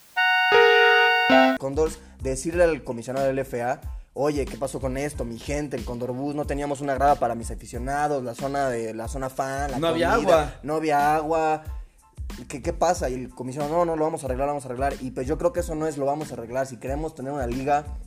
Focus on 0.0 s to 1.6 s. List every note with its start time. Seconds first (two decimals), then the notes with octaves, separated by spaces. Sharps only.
0.17 F#5 A#5
0.52 G#4 A#4
1.30 C4 E5 G5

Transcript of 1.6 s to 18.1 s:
Condors, decirle al comisionado de la LFA oye, ¿qué pasó con esto? Mi gente, el Condorbus, no teníamos una grada para mis aficionados, la zona de la zona fan, la No había agua. No había agua. ¿Qué, ¿Qué pasa? Y el comisionado, no, no, lo vamos a arreglar, lo vamos a arreglar. Y pues yo creo que eso no es lo vamos a arreglar. Si queremos tener una liga